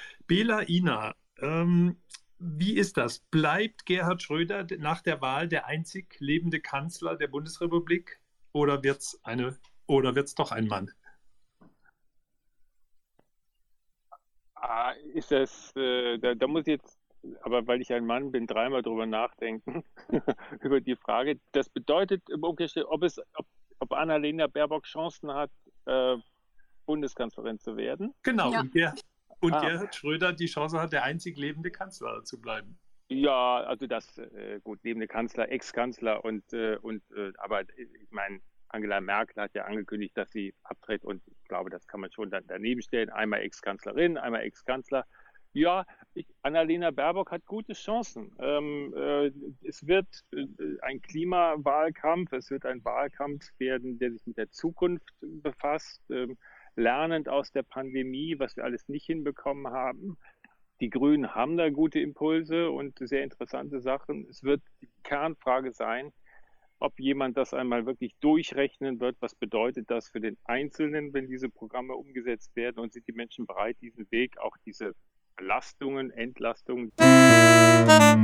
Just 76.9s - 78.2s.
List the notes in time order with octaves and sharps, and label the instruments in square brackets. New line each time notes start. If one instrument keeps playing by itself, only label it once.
[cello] C3 [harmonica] E4
[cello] A#2
[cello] A2 [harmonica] D#4
[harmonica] D4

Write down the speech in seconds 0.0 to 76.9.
Bela Ina, ähm, wie ist das? Bleibt Gerhard Schröder nach der Wahl der einzig lebende Kanzler der Bundesrepublik oder wird es eine oder wird's doch ein Mann? Ah, ist das, äh, da, da muss ich jetzt, aber weil ich ein Mann bin, dreimal drüber nachdenken, über die Frage. Das bedeutet im Umkehrschluss, ob es, ob, ob Annalena Baerbock Chancen hat, äh, Bundeskanzlerin zu werden. Genau, ja. und, der, und ah. Gerhard Schröder die Chance hat, der einzig lebende Kanzler zu bleiben. Ja, also das, äh, gut, lebende Kanzler, Ex-Kanzler und, äh, und äh, aber ich meine, Angela Merkel hat ja angekündigt, dass sie abtritt und ich glaube, das kann man schon dann daneben stellen. Einmal Ex-Kanzlerin, einmal Ex-Kanzler. Ja, ich, Annalena Baerbock hat gute Chancen. Ähm, äh, es wird äh, ein Klimawahlkampf, es wird ein Wahlkampf werden, der sich mit der Zukunft befasst, äh, lernend aus der Pandemie, was wir alles nicht hinbekommen haben. Die Grünen haben da gute Impulse und sehr interessante Sachen. Es wird die Kernfrage sein, ob jemand das einmal wirklich durchrechnen wird, was bedeutet das für den Einzelnen, wenn diese Programme umgesetzt werden und sind die Menschen bereit, diesen Weg, auch diese Belastungen, Entlastungen,